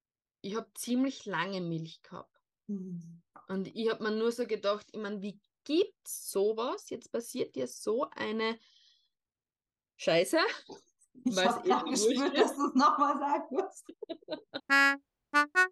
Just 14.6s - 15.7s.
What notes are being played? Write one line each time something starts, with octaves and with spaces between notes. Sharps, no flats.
C#4
D4
F#4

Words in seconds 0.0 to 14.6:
ich habe ziemlich lange Milch gehabt. Mhm. Und ich habe mir nur so gedacht, ich meine, wie gibt es sowas? Jetzt passiert dir so eine Scheiße. Ich habe gerade gespürt, dass du es nochmal sagen musst.